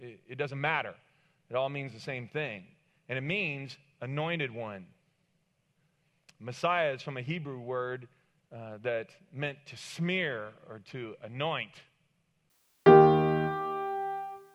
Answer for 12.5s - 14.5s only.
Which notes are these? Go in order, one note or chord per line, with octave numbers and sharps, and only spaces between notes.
D#2 D#3 G4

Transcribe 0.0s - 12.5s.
It, it doesn't matter. It all means the same thing. And it means anointed one. Messiah is from a Hebrew word uh, that meant to smear or to anoint.